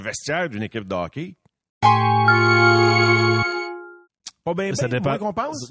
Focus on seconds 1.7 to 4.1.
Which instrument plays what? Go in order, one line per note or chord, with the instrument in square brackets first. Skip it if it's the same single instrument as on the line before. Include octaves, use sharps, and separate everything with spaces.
[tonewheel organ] A2 C#6 [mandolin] G4 G#5 C6
[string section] F4 G#4 C#7 [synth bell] F6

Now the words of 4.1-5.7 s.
Pas bien, Ça dépend. pense?